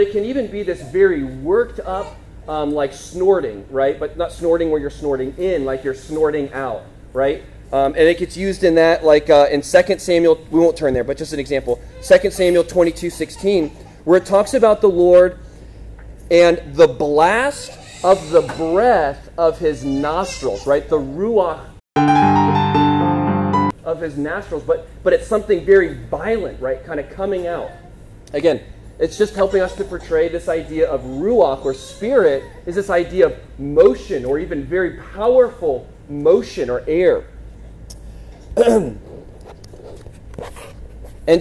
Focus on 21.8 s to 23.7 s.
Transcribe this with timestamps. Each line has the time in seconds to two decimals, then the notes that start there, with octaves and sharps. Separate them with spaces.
21.96 D3 G5
22.08 G5
22.15 G#5
22.22 G2
22.36 A#5
22.48 D3
22.55 A5
22.74 D3 A5
23.01 F3
23.27 G2
23.53 D3 B5